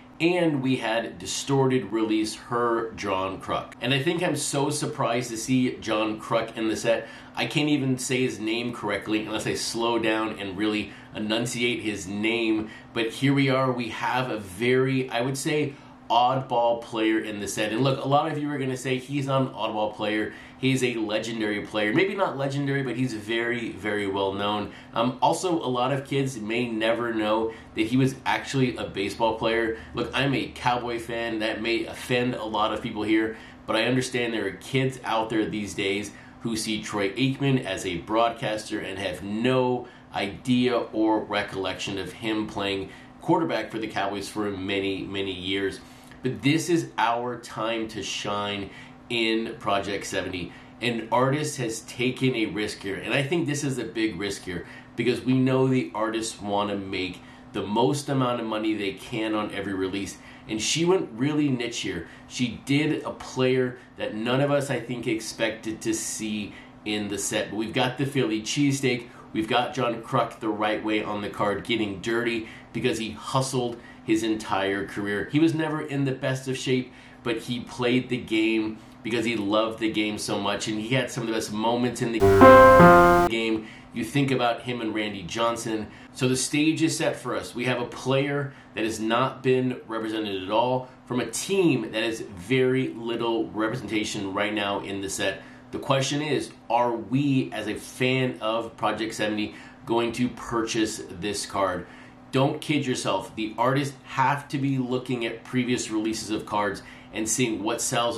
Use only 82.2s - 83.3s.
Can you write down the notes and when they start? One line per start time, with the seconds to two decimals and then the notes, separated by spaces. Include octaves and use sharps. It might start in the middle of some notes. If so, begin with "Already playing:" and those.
Already playing: G2
82.41 C4
82.79 F3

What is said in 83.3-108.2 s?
game. You think about him and Randy Johnson. So the stage is set for us. We have a player that has not been represented at all from a team that has very little representation right now in the set. The question is, are we as a fan of Project 70 going to purchase this card? Don't kid yourself. The artists have to be looking at previous releases of cards and seeing what sells